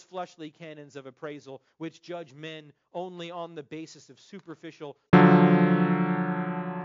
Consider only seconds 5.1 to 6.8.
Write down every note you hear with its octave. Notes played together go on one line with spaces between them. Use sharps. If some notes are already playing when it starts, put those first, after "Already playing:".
D3 F3 F#3